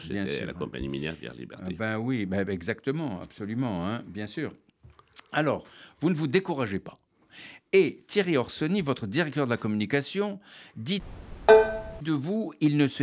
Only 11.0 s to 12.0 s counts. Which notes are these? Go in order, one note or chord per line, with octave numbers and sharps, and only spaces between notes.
A3